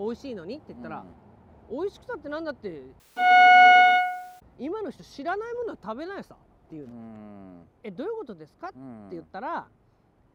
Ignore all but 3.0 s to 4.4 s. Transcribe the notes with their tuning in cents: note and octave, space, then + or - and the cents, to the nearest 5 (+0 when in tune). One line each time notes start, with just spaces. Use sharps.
F#5 -25